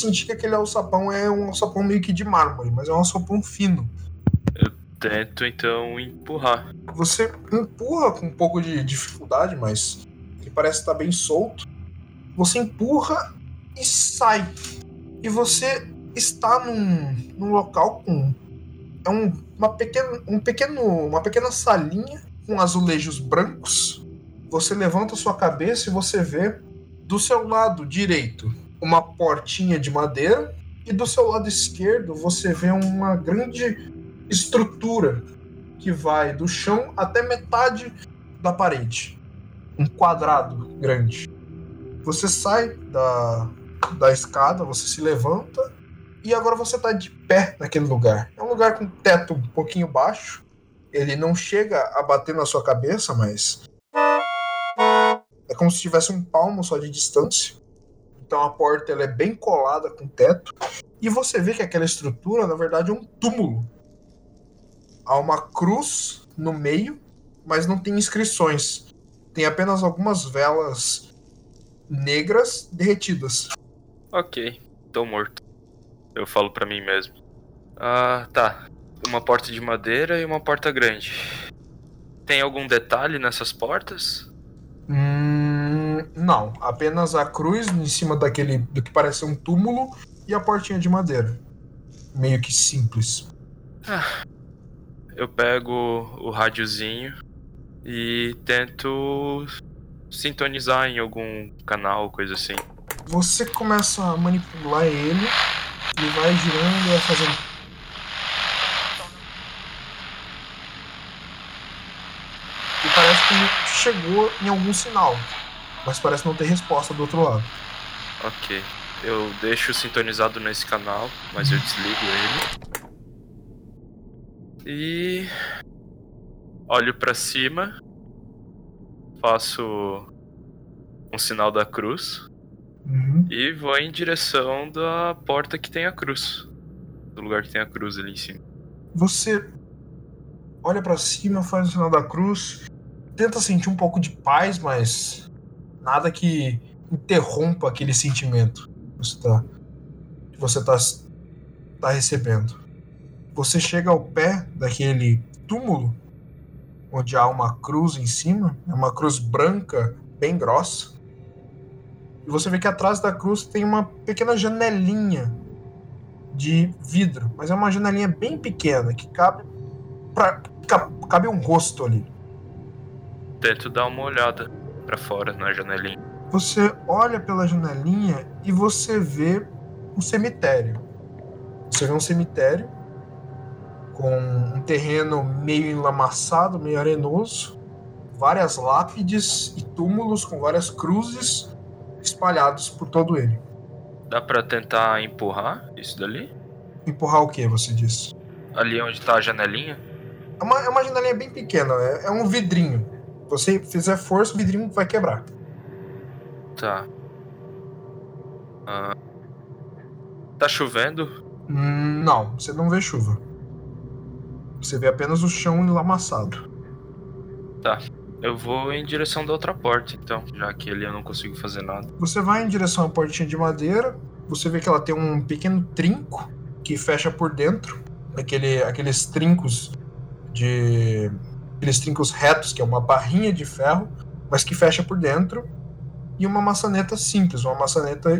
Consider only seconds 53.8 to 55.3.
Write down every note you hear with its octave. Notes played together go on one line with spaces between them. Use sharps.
D4 B4 D#5 A5
F5 C#6
A3 B4 F#5 A#5 C#6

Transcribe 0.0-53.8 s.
sentir que aquele alçapão é um alçapão meio que de mármore, mas é um alçapão fino. Tento então empurrar. Você empurra com um pouco de dificuldade, mas ele parece estar bem solto. Você empurra e sai. E você está num, num local com é um, uma pequena, um pequeno, uma pequena salinha com azulejos brancos. Você levanta sua cabeça e você vê do seu lado direito uma portinha de madeira e do seu lado esquerdo você vê uma grande estrutura que vai do chão até metade da parede. Um quadrado grande. Você sai da, da escada, você se levanta e agora você tá de pé naquele lugar. É um lugar com teto um pouquinho baixo. Ele não chega a bater na sua cabeça, mas